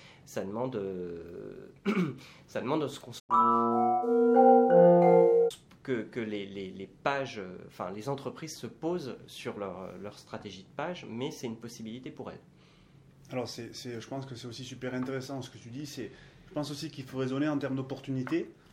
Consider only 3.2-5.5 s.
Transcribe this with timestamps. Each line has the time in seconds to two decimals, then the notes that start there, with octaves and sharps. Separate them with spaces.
3.31 A#2 B5 D6 E6
3.72 F#5
4.02 B3 A#4
4.34 C5 G5
4.70 F3 C5
5.02 A#4 F#5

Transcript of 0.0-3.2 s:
ça demande, ça demande